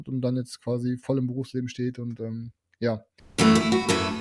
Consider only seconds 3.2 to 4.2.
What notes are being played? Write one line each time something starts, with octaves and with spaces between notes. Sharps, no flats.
F#2 E3 A3 F#4
E4
F#4
F#2 E3 A3 A4